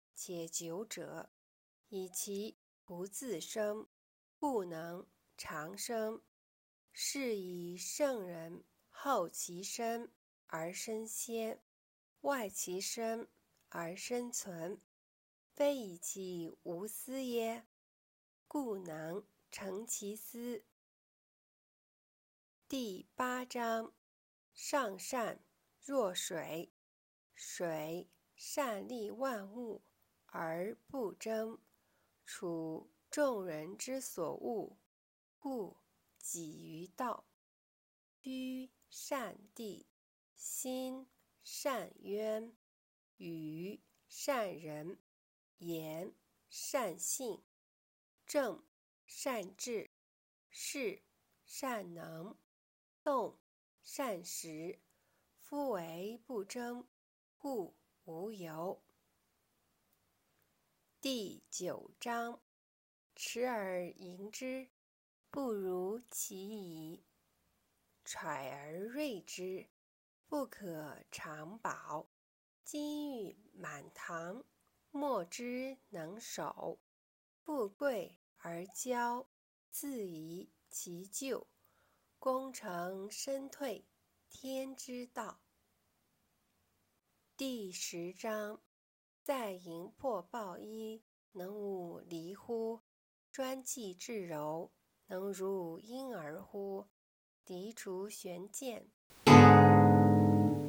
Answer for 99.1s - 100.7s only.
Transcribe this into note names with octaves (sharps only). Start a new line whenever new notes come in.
G#2 D3 B3 G#4 A4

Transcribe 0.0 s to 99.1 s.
且久者，以其不自生，故能长生。是以圣人后其身而身先，外其身而身存，非以其无私耶？故能成其私。第八章。上善若水，水善利万物而不争，处众人之所恶，故几于道。居善地，心善渊，语善人，言善信，正善治，事善能，动。善食，夫为不争，故无尤。第九章：持而盈之，不如其已；揣而锐之，不可长保。金玉满堂，莫之能守；富贵而骄，自遗其咎。功成身退，天之道。第十章：在营破暴衣，能无离乎？专气致柔，能如婴儿乎？涤除玄鉴，